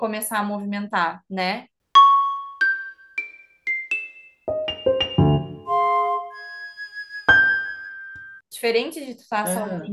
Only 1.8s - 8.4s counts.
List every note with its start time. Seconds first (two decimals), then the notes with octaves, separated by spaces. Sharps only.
1.95 C#6
2.61 G6
3.18 D7
3.67 C7
3.91 E7
4.48 D#5
4.68 F7
4.86 C5
5.01 F7
5.18 D2
5.67 G#4 F5 C6
6.32 G#6
7.29 G6